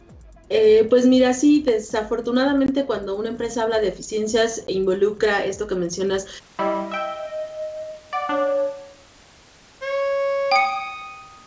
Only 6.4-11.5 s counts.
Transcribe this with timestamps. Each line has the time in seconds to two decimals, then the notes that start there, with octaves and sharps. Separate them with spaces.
6.59 G3 E4 D#5
6.91 E5 G5
8.13 D5 F#5
8.29 D4 C#5
9.82 C#5
10.51 G5 D#6 C#7